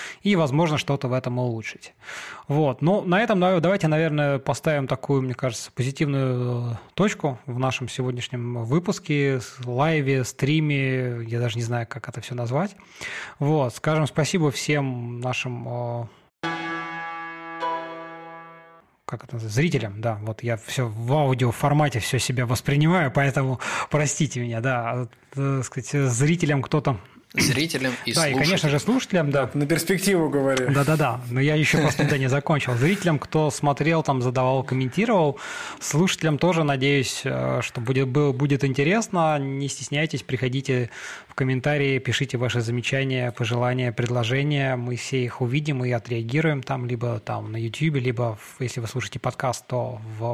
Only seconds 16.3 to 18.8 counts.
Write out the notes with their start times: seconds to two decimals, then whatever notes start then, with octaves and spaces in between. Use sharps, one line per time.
16.43 E3 C#4 F#5 G#5
17.60 C3 B4 G#5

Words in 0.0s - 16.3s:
и, возможно, что-то в этом улучшить. Вот. Ну, на этом давайте, наверное, поставим такую, мне кажется, позитивную точку в нашем сегодняшнем выпуске, лайве, стриме, я даже не знаю, как это все назвать. Вот, скажем спасибо всем нашим